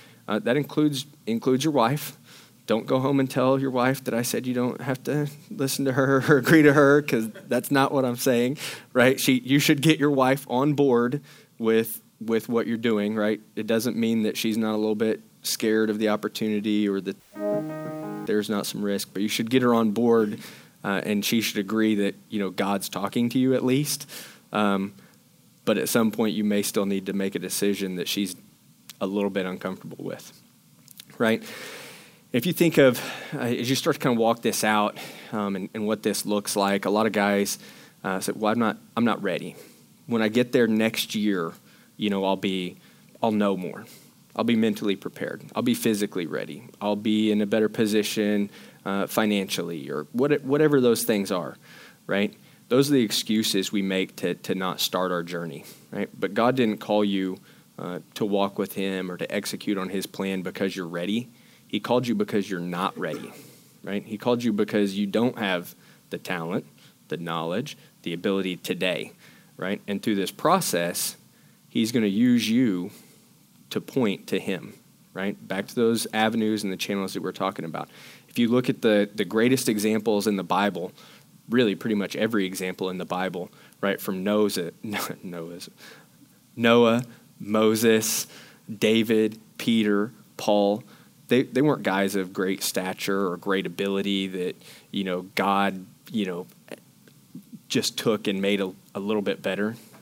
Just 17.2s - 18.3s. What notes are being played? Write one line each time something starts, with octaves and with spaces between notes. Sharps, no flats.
G#3 D#4
D#3
D#4
D#3
G#3